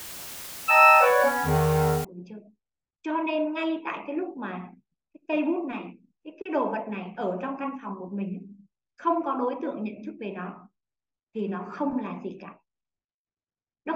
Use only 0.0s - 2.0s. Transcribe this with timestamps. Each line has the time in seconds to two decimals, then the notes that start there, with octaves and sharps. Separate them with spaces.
0.68 D#5 G5 A5 A#5 D#6 E6
1.01 B4 C#5 D5 F#5
1.23 B3 C#4
1.45 E2 D#3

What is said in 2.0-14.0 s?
đồ chơi. Cho nên ngay tại cái lúc mà cái cây bút này, cái cái đồ vật này ở trong căn phòng một mình không có đối tượng nhận thức về nó, thì nó không là gì cả. Nó